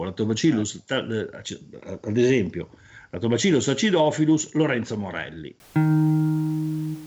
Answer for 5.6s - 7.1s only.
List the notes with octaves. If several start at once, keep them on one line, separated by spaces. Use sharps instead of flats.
D#3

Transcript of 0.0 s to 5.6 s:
Latobacillus, tal, ad esempio, Latobacillus acidophilus Lorenzo Morelli.